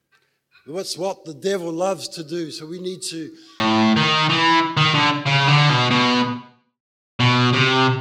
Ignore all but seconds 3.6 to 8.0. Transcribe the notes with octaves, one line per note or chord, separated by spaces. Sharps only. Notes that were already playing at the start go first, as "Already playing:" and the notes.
Already playing: A2
D#3
E3
D#3
D3
C#3
D3
B2
B2
B2
C3